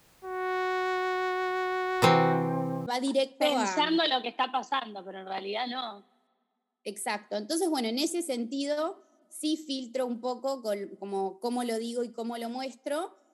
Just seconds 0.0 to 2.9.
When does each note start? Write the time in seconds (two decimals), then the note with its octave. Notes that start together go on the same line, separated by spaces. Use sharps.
0.25 F#4
2.02 C3 E3 C4